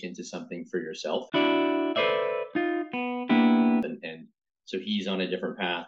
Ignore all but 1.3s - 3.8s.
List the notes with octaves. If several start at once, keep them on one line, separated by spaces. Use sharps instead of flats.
D4 E4 F#4 D5
A4 B4 C5 D5 E5
D#4 F4
B3
A#3 B3 D4 E4 G4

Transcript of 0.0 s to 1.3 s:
into something for yourself.